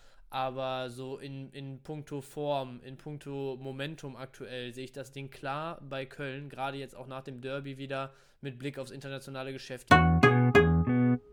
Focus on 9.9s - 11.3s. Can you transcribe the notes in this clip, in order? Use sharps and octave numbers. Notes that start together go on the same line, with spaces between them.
E2 F#4
B2 B3 G#4
E2 G#4
B2 B3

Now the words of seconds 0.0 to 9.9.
Aber so in, in puncto Form, in puncto Momentum aktuell sehe ich das Ding klar bei Köln, gerade jetzt auch nach dem Derby wieder mit Blick aufs internationale Geschäft.